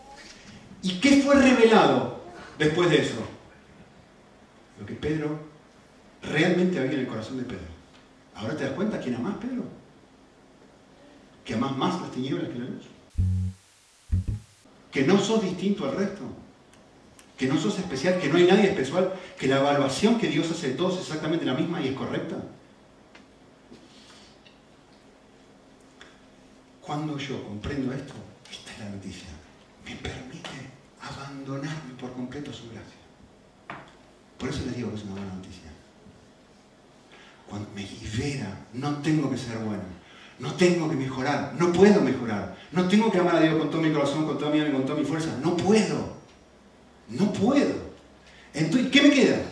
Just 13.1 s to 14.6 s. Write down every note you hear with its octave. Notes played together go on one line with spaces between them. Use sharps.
F#2
F#2
G#2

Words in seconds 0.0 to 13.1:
¿Y qué fue revelado después de eso? Lo que Pedro realmente había en el corazón de Pedro. ¿Ahora te das cuenta quién más Pedro? Que amas más las tinieblas que la luz.